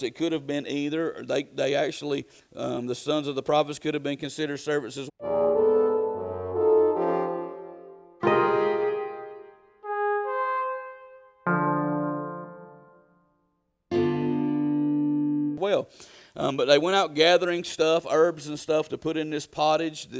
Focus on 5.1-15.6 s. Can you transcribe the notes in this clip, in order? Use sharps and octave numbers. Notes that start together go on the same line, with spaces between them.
D#2 A#2 F3 G#4 D5
G#2 B3 A4
F#2
D#4 F4 A4
F3 C#4 F4 G4
F4 G4 G#4 A#4 D#5
G#4
C5
D3 F3
D3 B3 D4 F4